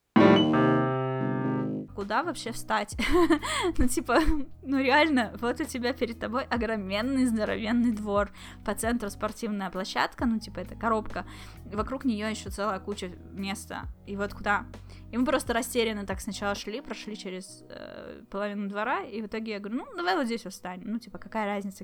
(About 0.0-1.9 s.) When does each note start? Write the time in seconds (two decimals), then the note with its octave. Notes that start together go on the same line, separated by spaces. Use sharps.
0.16 D#2 A2 F3 G3
0.36 F#7
0.53 C3
1.20 G1
1.43 G#1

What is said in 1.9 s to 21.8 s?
куда вообще встать? ну, типа, ну реально, вот у тебя перед тобой огроменный, здоровенный двор, по центру спортивная площадка, ну, типа, это коробка, вокруг нее еще целая куча места, и вот куда? И мы просто растерянно так сначала шли, прошли через э, половину двора, и в итоге я говорю, ну, давай вот здесь встанем, ну, типа, какая разница